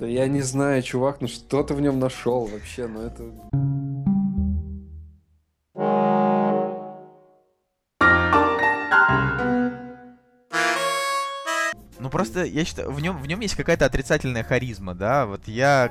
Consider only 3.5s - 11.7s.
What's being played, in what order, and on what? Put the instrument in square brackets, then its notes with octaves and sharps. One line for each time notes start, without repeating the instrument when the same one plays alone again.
[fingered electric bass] C#3
G3
D#2
[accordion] D#3 G#3 [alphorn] F#3
[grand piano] F2 D#4 D6 F6 A#6
D4 A#4 A5 D6
A5 A#6
A5 A#5 C6 F6 F#6 G#6
C2 C#3
B3
[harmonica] E3 A#3 F4
C#5
E4 D#5